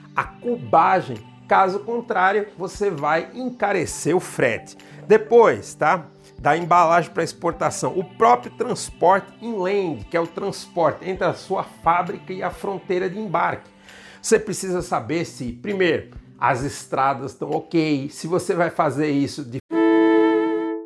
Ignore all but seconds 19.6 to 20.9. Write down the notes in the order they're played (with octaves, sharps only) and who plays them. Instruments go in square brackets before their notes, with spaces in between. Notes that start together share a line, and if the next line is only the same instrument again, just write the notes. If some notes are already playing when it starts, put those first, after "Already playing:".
[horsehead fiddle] E4 A4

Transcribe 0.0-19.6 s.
a cubagem. Caso contrário, você vai encarecer o frete. Depois, tá? Da embalagem para exportação, o próprio transporte inland, que é o transporte entre a sua fábrica e a fronteira de embarque. Você precisa saber se, primeiro, as estradas estão ok, se você vai fazer isso de